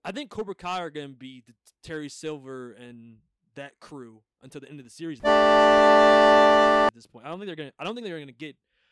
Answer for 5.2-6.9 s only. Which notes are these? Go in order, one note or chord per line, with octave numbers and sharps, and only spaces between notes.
A3 D4 G4 D5